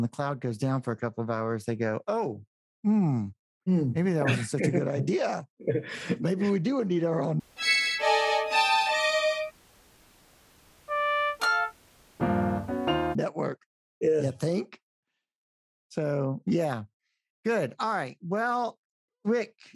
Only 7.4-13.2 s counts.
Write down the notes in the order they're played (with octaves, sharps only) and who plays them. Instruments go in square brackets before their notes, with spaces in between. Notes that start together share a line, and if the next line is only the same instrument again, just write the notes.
[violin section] E6 G#6 B6 C#7
A4 D5 D#5 G#5
G5 A5 D#6
D#5 D6
[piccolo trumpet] D5
[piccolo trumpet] A4 [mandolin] F5 F6
[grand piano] D#1 G2 F3 A#3
B3 C#4 F#4
D#2 D#4 F4 C5 F7